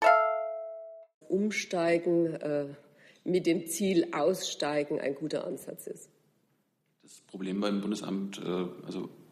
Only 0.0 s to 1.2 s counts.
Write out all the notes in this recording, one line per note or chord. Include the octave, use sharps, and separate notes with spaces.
A4 E5 F5